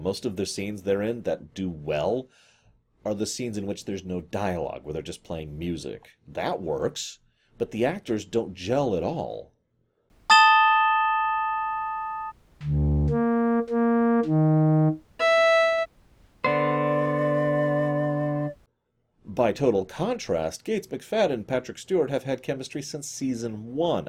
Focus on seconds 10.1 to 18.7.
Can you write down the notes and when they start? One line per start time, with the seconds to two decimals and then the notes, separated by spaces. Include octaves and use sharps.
10.30 A5 D#6 A6 E7 G7
12.62 D2
13.10 A#3
13.70 A#3
14.25 D#3
15.19 E5
16.44 D3 B3 C5 D5